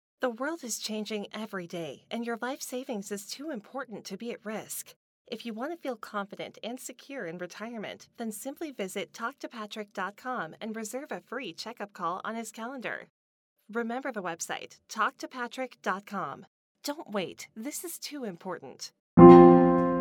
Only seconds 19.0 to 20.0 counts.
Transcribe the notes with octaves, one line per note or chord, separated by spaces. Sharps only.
F3 C4 F4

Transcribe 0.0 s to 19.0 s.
The world is changing every day, and your life savings is too important to be at risk. If you want to feel confident and secure in retirement, then simply visit talktopatrick.com and reserve a free checkup call on his calendar. Remember the website, talktopatrick.com. Don't wait, this is too important.